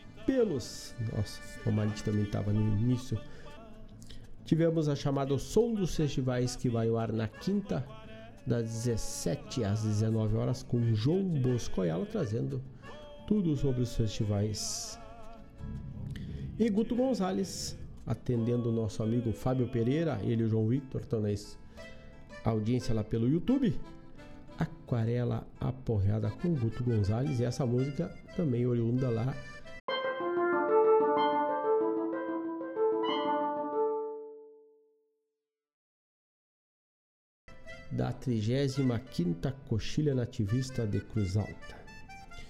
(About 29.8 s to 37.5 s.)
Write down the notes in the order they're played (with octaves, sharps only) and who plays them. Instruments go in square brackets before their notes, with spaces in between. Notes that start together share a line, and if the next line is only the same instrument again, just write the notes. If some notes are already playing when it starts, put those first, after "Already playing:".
[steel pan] C5 C6
C5
F4
F4
D4
A4
A4
D4
D4 C6
D4
C5
A4
E4
E4
C5
E4
E4
C5
A4
E4
B5
D4 C6
D4
D4
D4
A4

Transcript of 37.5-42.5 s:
da 35ª Coxilha Nativista de Cruz Alta.